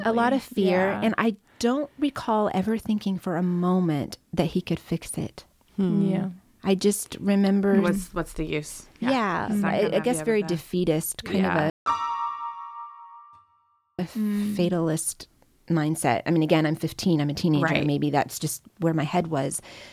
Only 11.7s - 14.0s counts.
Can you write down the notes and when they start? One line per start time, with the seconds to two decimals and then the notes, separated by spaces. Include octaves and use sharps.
11.86 A#5 C#6 D6 E6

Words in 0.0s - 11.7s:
A lot of fear. Yeah. And I don't recall ever thinking for a moment that he could fix it. Hmm. Yeah. I just remember. What's, what's the use? Yeah. yeah I, I guess very defeatist, kind yeah.